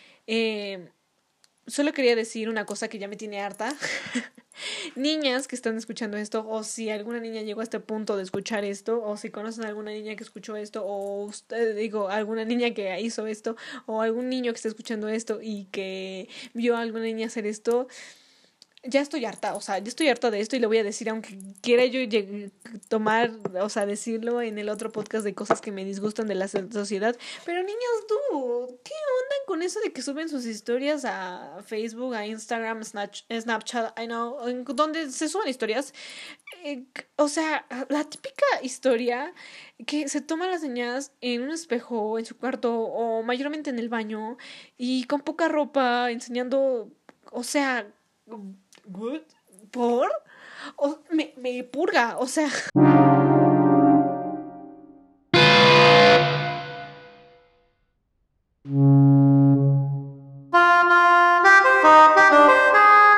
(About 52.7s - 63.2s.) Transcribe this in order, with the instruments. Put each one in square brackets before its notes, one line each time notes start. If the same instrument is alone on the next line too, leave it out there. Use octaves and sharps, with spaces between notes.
[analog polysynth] C#3 F#3 D4 D#4 F4 G4
[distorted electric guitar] F4 B4
[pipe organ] C#3
[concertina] F4
F4
G4
C5
D#4
G4
D4
C5
G#4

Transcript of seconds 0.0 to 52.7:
Eh, solo quería decir una cosa que ya me tiene harta. Niñas que están escuchando esto, o si alguna niña llegó a este punto de escuchar esto, o si conocen a alguna niña que escuchó esto, o usted, digo, alguna niña que hizo esto, o algún niño que está escuchando esto y que vio a alguna niña hacer esto, ya estoy harta, o sea, ya estoy harta de esto y le voy a decir, aunque quiera yo tomar, o sea, decirlo en el otro podcast de cosas que me disgustan de la sociedad, pero niñas, tú, ¿qué onda con eso de que suben sus historias a Facebook, a Instagram, Snapchat, I know, donde se suben historias? Eh, o sea, la típica historia que se toman las niñas en un espejo, en su cuarto o mayormente en el baño y con poca ropa, enseñando, o sea, good por me, me purga, o sea,